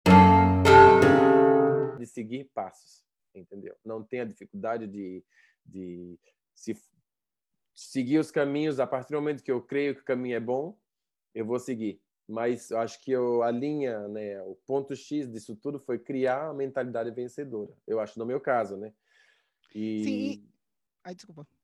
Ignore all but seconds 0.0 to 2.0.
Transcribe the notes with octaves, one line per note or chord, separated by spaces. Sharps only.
F#2 A#3 A4
C3 D#3 A4
C#3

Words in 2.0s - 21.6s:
de seguir passos, entendeu? Não tenho a dificuldade de, de se seguir os caminhos a partir do momento que eu creio que o caminho é bom, eu vou seguir mas acho que eu, a linha, né, o ponto X disso tudo foi criar a mentalidade vencedora. Eu acho no meu caso, né? E... Sim. Ai, desculpa.